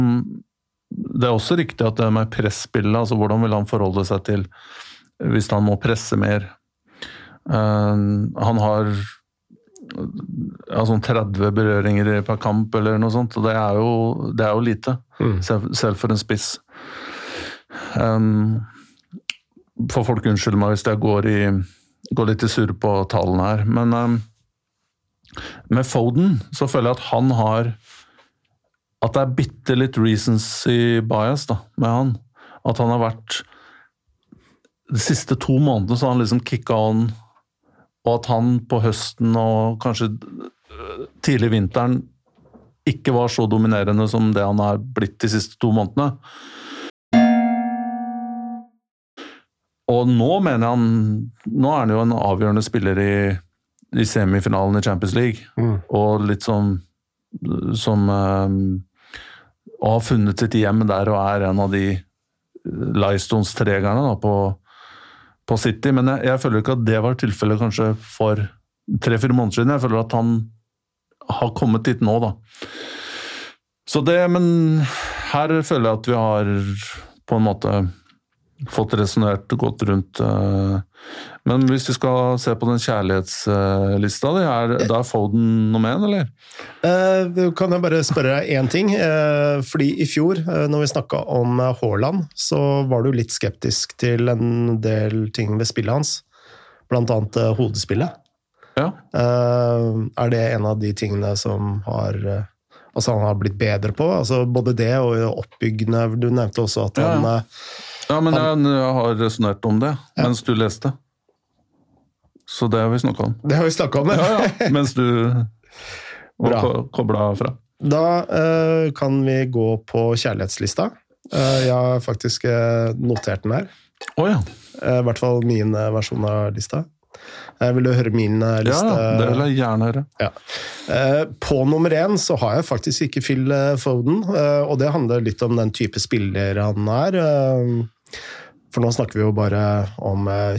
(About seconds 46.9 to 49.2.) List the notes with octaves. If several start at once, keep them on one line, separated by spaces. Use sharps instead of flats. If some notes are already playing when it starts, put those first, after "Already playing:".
A#3 B3 D#5 F5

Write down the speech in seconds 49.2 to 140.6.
Og nå mener jeg han Nå er han jo en avgjørende spiller i, i semifinalen i Champions League. Mm. Og litt som Som eh, Og har funnet sitt hjem der og er en av de Lightstones-tregerne på, på City. Men jeg, jeg føler ikke at det var tilfellet kanskje for tre-fire måneder siden. Jeg føler at han har kommet dit nå, da. Så det, men her føler jeg at vi har på en måte fått resonnert godt rundt eh, Men hvis vi skal se på den kjærlighetslista di, er da Foden nummer én, eller? Eh, kan jeg bare spørre deg én ting? Eh, fordi i fjor, eh, når vi snakka om eh, Haaland, så var du litt skeptisk til en del ting ved spillet hans. Blant annet hodespillet. Ja. Eh, er det en av de tingene som har Altså han har blitt bedre på? altså Både det og oppbyggende Du nevnte også at han ja. ja. Ja, men jeg, jeg har resonnert om det Ja. mens du leste. Så det har vi snakka om. Det har vi snakka om. Ja, ja, mens du var kobla fra. Da uh, kan vi gå på kjærlighetslista. Uh, jeg har faktisk eh, notert den her. Oh, ja. Eh, I hvert fall min eh, versjon av lista. Eh, vil du høre min liste? ja. Det vil jeg gjerne høre. Ja. Eh, På nummer én så har jeg faktisk ikke Phil eh, Foden, eh, og det handler litt om den type spiller han er. eh, For nå snakker vi jo bare om eh,